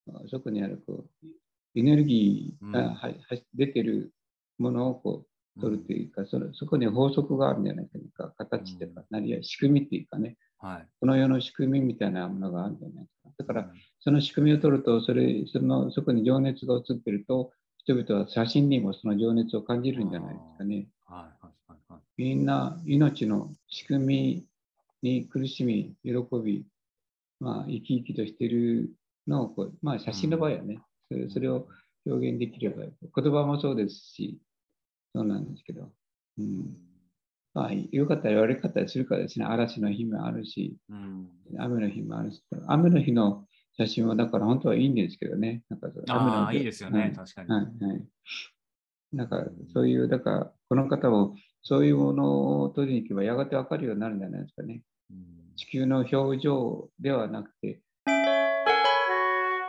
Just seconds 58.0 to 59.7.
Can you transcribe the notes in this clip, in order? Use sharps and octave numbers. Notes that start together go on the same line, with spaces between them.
C#4 E5 D7
C#5 E5
A4 A#4 F#5 G#5
C#5 B5
F#4